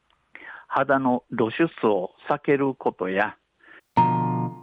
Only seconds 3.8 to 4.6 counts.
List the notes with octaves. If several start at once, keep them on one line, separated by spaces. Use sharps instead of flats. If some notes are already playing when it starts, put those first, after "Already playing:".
B2 D3 F3 A#5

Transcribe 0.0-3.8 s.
肌の露出を避けることや、